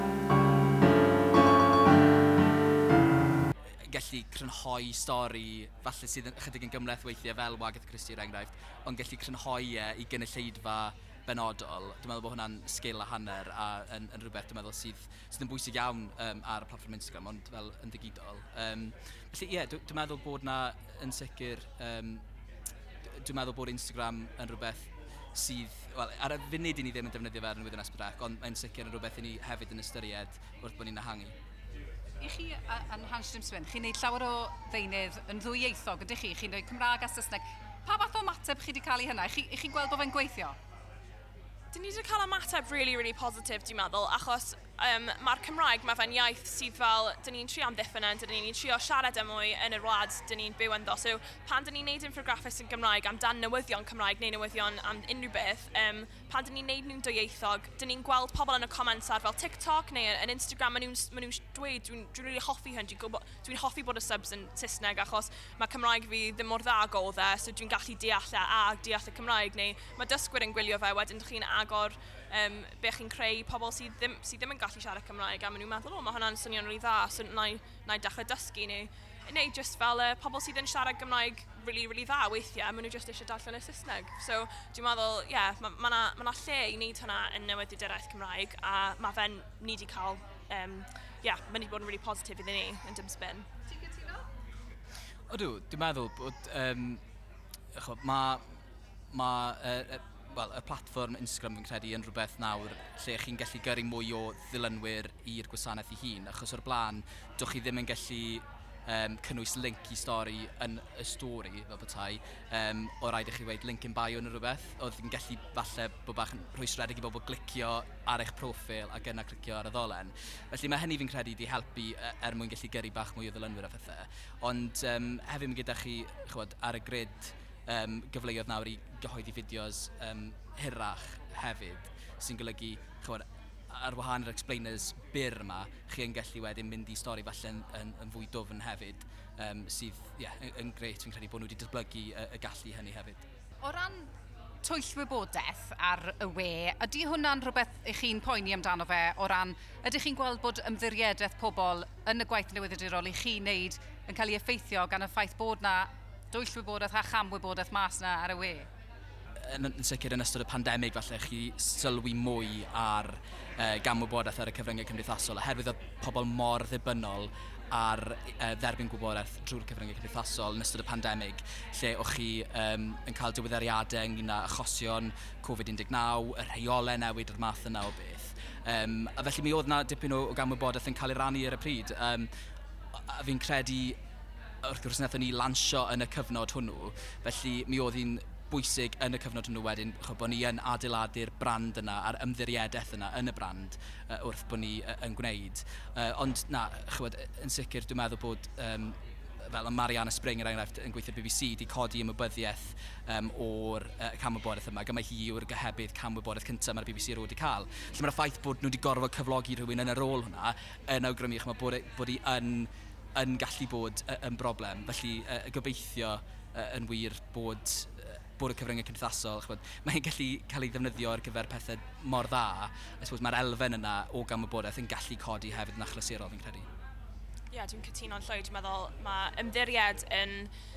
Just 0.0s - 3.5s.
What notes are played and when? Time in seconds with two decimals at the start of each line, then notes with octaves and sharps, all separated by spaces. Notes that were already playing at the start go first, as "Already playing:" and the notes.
Already playing: C#2 C#3 G3
0.30 C#2 C#3 G3 C#6
0.82 G2 F3 A3 C#4
1.34 G2 F3 A3 C#4 C#6
1.47 C#6
1.60 C#6
1.73 C#6
1.85 G2 D3 A3 G5
2.38 G2 D3 A3
2.89 F1 E2 C#3 E3 F5